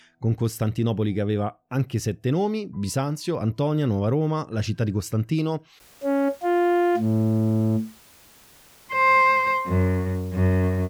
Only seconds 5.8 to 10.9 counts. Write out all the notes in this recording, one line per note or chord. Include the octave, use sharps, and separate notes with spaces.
C#4
F4
A2
C5
F#2
F#2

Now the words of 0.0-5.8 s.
con Costantinopoli che aveva anche sette nomi, Bisanzio, Antonia, Nuova Roma, la città di Costantino,